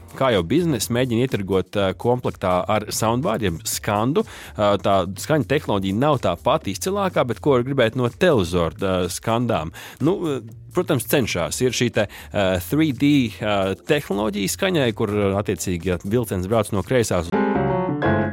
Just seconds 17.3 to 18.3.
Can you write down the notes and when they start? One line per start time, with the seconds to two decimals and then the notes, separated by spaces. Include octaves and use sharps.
17.32 G3 G#3 C4 A4
17.54 C#2 F#3 G3
17.70 F3 F#3
17.89 D3
18.02 G1 G#3 A3 E4 C5 G#6